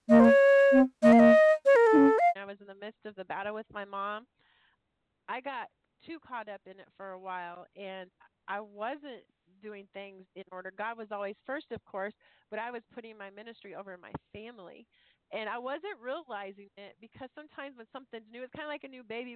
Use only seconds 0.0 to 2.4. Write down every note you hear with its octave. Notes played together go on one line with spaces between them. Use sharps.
A#3 D#5
C5
C#5
C4
A#3 D#5
F5
D#5
C#5
A#4
A4
D#4
C#4
F5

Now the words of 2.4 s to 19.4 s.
I was in the midst of the battle with my mom, I got too caught up in it for a while, and I wasn't doing things in order. God was always first, of course, but I was putting my ministry over my family. and I wasn't realizing it because sometimes when something's new, it's kind of like a new baby